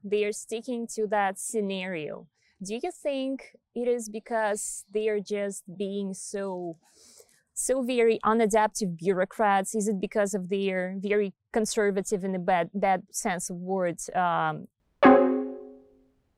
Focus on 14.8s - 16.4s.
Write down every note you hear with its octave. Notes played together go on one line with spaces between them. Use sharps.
C4 F#4 G#4 C#5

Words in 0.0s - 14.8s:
They are sticking to that scenario. Do you think it is because they are just being so so very unadaptive bureaucrats? Is it because of their very conservative in a bad, bad sense of words um,